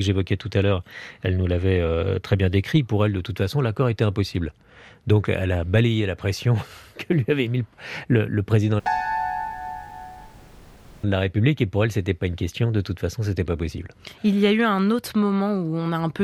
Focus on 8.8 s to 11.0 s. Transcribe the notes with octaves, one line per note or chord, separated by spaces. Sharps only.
F#5 G#5 A5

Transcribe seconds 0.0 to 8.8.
j'évoquais tout à l'heure, elle nous l'avait très bien décrit. Pour elle, de toute façon, l'accord était impossible. Donc elle a balayé la pression que lui avait mis le, président